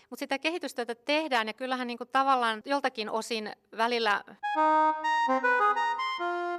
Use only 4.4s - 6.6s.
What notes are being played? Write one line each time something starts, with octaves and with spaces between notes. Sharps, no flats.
G#5
D#4
A#5
C4
B4
G#4
A#5
C6
F4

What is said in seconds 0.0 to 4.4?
mutta sitä kehitystyötä tehdään ja kyllähän niin kuin tavallaan joltakin osin välillä